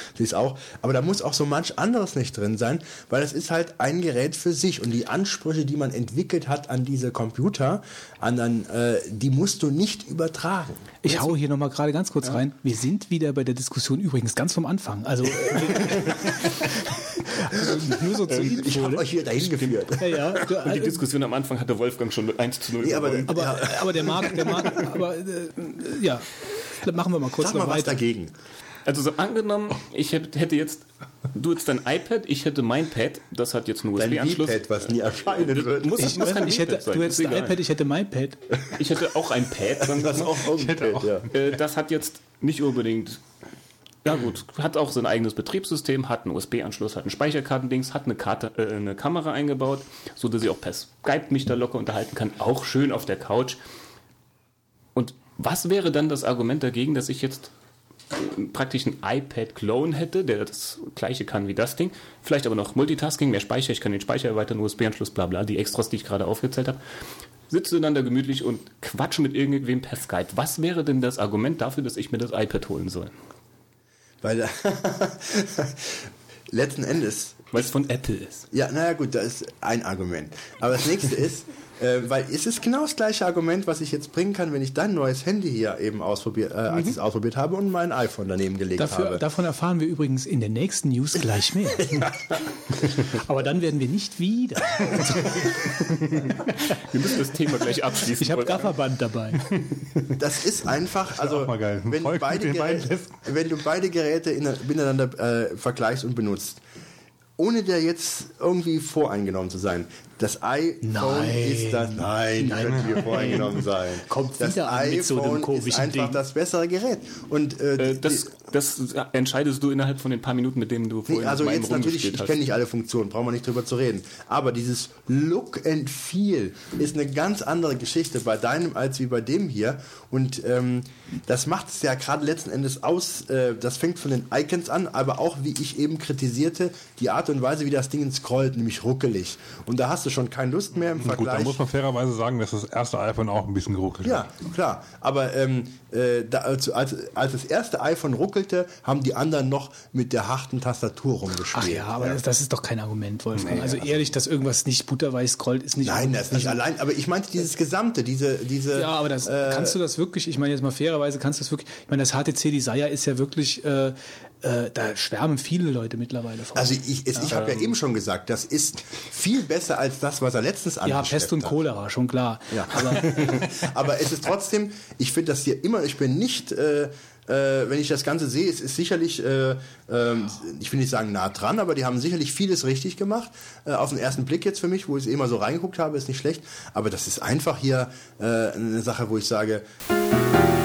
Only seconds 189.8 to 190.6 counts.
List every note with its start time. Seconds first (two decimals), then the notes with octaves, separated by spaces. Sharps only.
189.90 G#3 F4
190.11 B2 E4 F#4
190.33 E2 F4 G4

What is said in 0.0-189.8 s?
sehe es auch. Aber da muss auch so manch anderes nicht drin sein, weil es ist halt ein Gerät für sich und die Ansprüche, die man entwickelt hat an diese Computer, an, an äh, die musst du nicht übertragen. Ich hau hier nochmal gerade ganz kurz rein. Wir sind wieder bei der Diskussion übrigens ganz vom Anfang. Also, also nur so zur Info. Ich habe ne? euch hier dahin geführt. ja, ja, du, Und die also, Diskussion am Anfang hatte Wolfgang schon mit 1 zu 0 Nee, aber, aber, ja, aber der Marc, der Marc, aber äh, ja, machen wir mal kurz sag mal noch was weiter. dagegen. Also so angenommen, ich hätte jetzt, du jetzt dein iPad, ich hätte mein Pad, das hat jetzt einen Dein USB-Anschluss. V-Pad, was nie erscheinen wird. Muss, Ich, muss kein ich hätte, sein, du hättest ein iPad, ich hätte mein Pad. Ich hätte auch ein Pad, Das auch irgendein Pad, ja. Äh, das hat jetzt nicht unbedingt. Ja gut, hat auch sein eigenes Betriebssystem, hat einen USB-Anschluss, hat ein Speicherkartendings, hat eine Karte, äh, eine Kamera eingebaut, so dass ich auch per Skype mich da locker unterhalten kann, auch schön auf der Couch. Und was wäre dann das Argument dagegen, dass ich jetzt äh, praktisch ein iPad-Clone hätte, der das gleiche kann wie das Ding, vielleicht aber noch Multitasking, mehr Speicher, ich kann den Speicher erweitern, USB-Anschluss, bla bla, die Extras, die ich gerade aufgezählt habe. Sitze dann da gemütlich und quatsche mit irgendwem per Skype. Was wäre denn das Argument dafür, dass ich mir das iPad holen soll? Weil letzten Endes Weil es von Apple ist. Ja, naja gut, das ist ein Argument. Aber das nächste ist, Äh, weil es ist genau das gleiche Argument, was ich jetzt bringen kann, wenn ich dein neues Handy hier eben ausprobiert, äh, als ich es ausprobiert habe und mein iPhone daneben gelegt Dafür, habe. davon erfahren wir übrigens in den nächsten News gleich mehr. Aber dann werden wir nicht wieder. Wir müssen das Thema gleich abschließen. Ich habe Gafferband dabei. Das ist einfach, also geil. Wenn, du beide Geräte, wenn du beide Geräte in, miteinander äh, vergleichst und benutzt, ohne dir jetzt irgendwie voreingenommen zu sein. Das iPhone Nein. ist das. Nein, Nein. könnte dir voreingenommen sein. Kommt das wieder an mit so einem iPhone ist komischen einfach Ding. das bessere Gerät. Und äh, Äh, das, das entscheidest du innerhalb von den paar Minuten, mit denen du Nee, vorhin also mit meinem jetzt natürlich, ich kenne nicht alle Funktionen, brauchen wir nicht drüber zu reden. Aber dieses Look and Feel ist eine ganz andere Geschichte bei deinem als wie bei dem hier. Und ähm, das macht es ja gerade letzten Endes aus. Äh, das fängt von den Icons an, aber auch, wie ich eben kritisierte, die Art und Weise, wie das Ding scrollt, nämlich ruckelig. Und da hast du schon keine Lust mehr im Gut, da Vergleich. muss man fairerweise sagen, dass das erste iPhone auch ein bisschen geruckelt Ja, klar. Aber ähm, äh, da, als, als, als das erste iPhone ruckelte, haben die anderen noch mit der harten Tastatur rumgespielt. Ach ja, aber Das, das ist doch kein Argument, Wolfgang. also ehrlich, dass irgendwas nicht butterweiß scrollt, ist nicht. Nein, das ist nicht also, allein, aber ich meinte dieses Gesamte, diese, diese. Ja, aber das äh, kannst du das wirklich, ich meine jetzt mal fairerweise, kannst du das wirklich, ich meine, das HTC Desire ist ja wirklich, äh, äh, da schwärmen viele Leute mittlerweile von. Also ich, es, ich habe ja eben schon gesagt, das ist viel besser als das, was er letztens ja, angeschleppt Pest und hat. Cholera, schon klar. Ja. Aber Aber es ist trotzdem, ich finde das hier immer, ich bin nicht, äh, äh, wenn ich das Ganze sehe, es ist sicherlich, äh, ähm, ich will nicht sagen nah dran, aber die haben sicherlich vieles richtig gemacht. Äh, auf den ersten Blick jetzt für mich, wo ich eh mal so reingeguckt habe, ist nicht schlecht. Aber das ist einfach hier äh, eine Sache, wo ich sage,